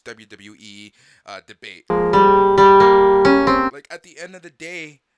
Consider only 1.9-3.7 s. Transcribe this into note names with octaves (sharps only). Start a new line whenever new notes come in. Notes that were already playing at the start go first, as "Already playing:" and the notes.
Already playing: F3 G#3 A#3
G3
G3
A#3
C#4
C4